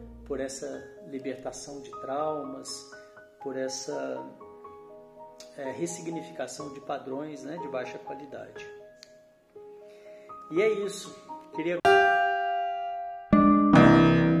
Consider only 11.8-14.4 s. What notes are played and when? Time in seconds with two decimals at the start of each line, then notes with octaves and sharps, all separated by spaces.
11.85 G4 F5
13.33 G#3 D4
13.73 C2 E3 A#3 C4 D#4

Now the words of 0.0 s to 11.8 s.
por essa libertação de traumas, por essa é, ressignificação de padrões né, de baixa qualidade. E é isso. Queria